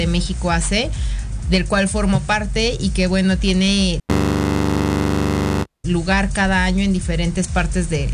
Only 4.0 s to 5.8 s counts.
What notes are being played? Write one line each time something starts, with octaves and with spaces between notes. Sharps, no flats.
D2 G2